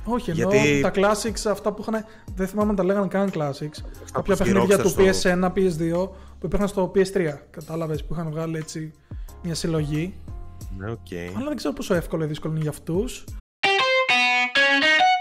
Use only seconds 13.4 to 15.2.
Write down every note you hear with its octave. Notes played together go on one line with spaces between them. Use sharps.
G4
C5
B3
C#4
D#4
F#5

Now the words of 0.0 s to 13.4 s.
Όχι, εννοώ Γιατί... τα classics αυτά που είχαν. Δεν θυμάμαι αν τα λέγανε καν classics. Κάποια παιχνίδια του PS1, PS2 που υπήρχαν στο PS3. Κατάλαβες που είχαν βγάλει έτσι μια συλλογή. Ναι, okay. Αλλά δεν ξέρω πόσο εύκολο ή δύσκολο είναι για αυτούς.